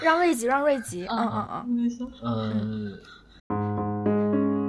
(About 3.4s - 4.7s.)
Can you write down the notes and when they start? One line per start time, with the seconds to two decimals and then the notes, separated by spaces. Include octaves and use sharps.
3.50 G#2
3.77 G#2
4.06 G#3
4.33 C#4